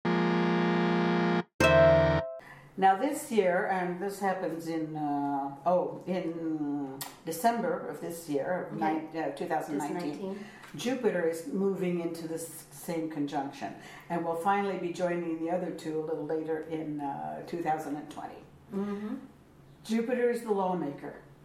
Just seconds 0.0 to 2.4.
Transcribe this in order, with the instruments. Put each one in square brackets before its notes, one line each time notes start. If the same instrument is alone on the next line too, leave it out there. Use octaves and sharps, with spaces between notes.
[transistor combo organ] F3 G#3 A#3
[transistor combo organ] E2 D3 A#4 [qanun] C5 E5